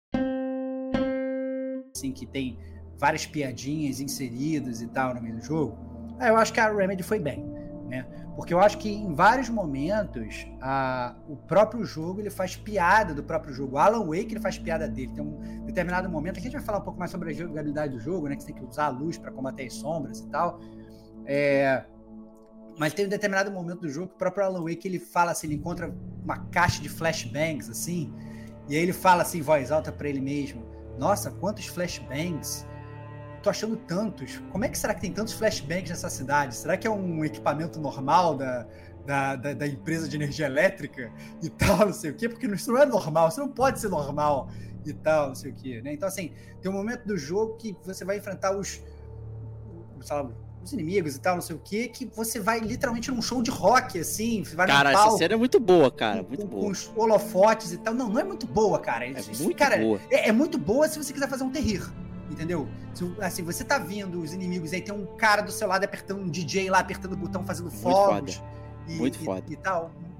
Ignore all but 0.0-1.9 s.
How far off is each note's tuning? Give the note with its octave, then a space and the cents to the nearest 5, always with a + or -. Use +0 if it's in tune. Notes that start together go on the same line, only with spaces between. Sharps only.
C4 +5
C4 +10